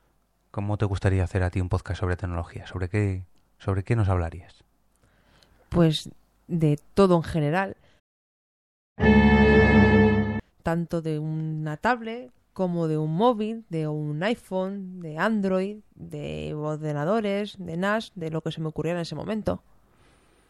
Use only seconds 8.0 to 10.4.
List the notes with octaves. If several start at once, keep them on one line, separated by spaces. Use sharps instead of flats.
D2 G#2 A4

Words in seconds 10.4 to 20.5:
tanto de una tablet como de un móvil, de un iPhone, de Android, de ordenadores, de NAS, de lo que se me ocurriera en ese momento.